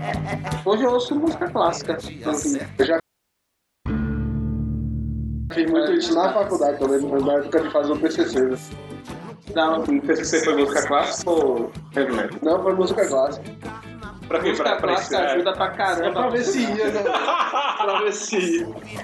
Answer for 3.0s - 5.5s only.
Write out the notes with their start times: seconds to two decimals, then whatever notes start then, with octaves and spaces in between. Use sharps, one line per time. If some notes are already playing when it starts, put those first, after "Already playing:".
3.86 C#2 A2 D3